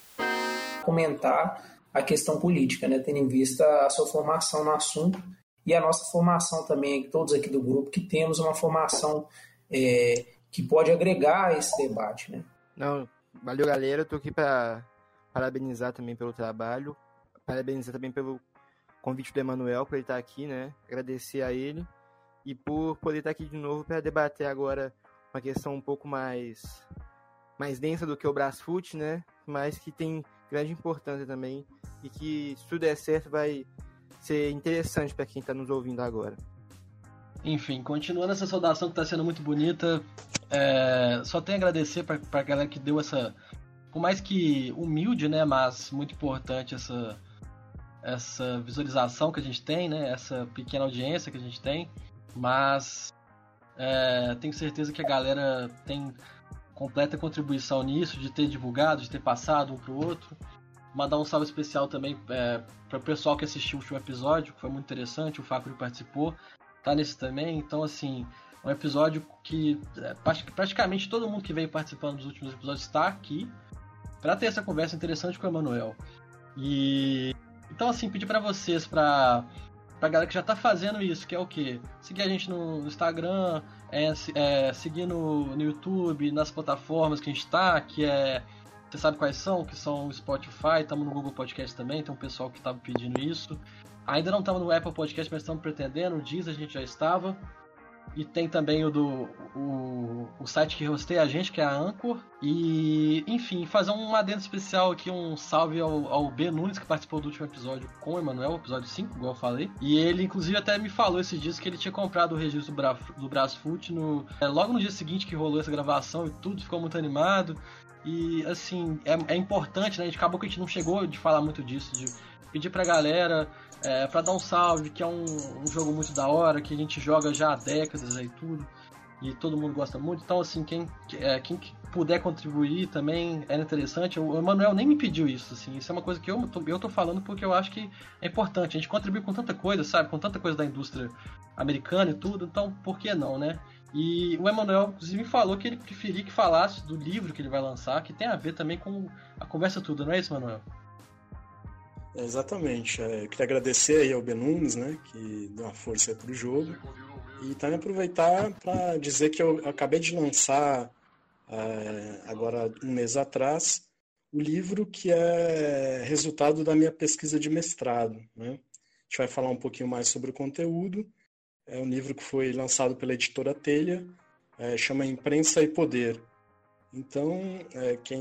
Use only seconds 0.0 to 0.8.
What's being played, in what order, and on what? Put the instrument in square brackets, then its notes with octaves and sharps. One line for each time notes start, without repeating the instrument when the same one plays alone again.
[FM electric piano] A#3 F#4 G6 [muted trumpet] C4 [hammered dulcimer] D#4 [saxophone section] G#4 C5